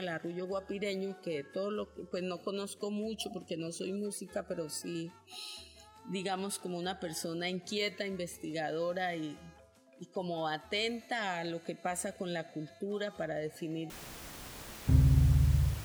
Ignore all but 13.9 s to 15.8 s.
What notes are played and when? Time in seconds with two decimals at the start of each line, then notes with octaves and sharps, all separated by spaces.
14.89 G#1 D2 C3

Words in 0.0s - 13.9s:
al arrullo guapireño, que todo lo pues no conozco mucho porque no soy música, pero sí, digamos, como una persona inquieta, investigadora y, como atenta a lo que pasa con la cultura para definir